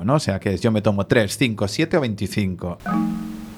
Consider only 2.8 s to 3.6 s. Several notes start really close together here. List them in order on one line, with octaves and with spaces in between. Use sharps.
G3 F3 A3 D#4